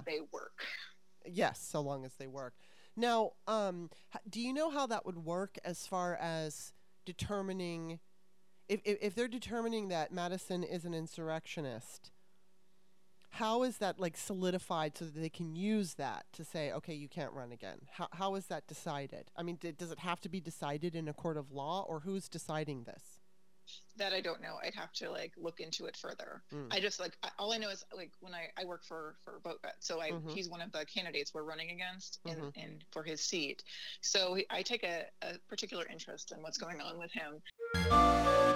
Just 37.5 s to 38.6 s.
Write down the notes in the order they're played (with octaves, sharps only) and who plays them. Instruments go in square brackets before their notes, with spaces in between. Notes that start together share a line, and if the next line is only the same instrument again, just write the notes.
[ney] A#4
[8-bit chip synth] F2 G#6 C7
[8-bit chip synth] A#1 B3 D4 [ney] F5 [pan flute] D6
[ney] C#5 [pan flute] D6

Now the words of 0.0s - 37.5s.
they work. Yes, so long as they work. Now, um, do you know how that would work as far as determining if, if, if they're determining that Madison is an insurrectionist? How is that like solidified so that they can use that to say okay you can't run again. How, how is that decided? I mean d- does it have to be decided in a court of law or who's deciding this that I don't know. I'd have to like look into it further. Mm. I just like all I know is like when I, I work for for Vote so I mm-hmm. he's one of the candidates we're running against in, mm-hmm. in for his seat. So I take a, a, particular interest in what's going on with him.